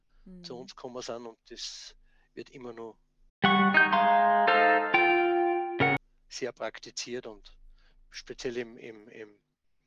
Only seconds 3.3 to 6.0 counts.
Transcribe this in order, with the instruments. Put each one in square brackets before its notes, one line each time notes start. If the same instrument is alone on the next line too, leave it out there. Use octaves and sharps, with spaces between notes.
[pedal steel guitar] G3 F#5 C#6
D#4 G6
G#3 F5 A#5 C6
D#4 A4 C5 F5
F4 G5
C#3 A#4 F#5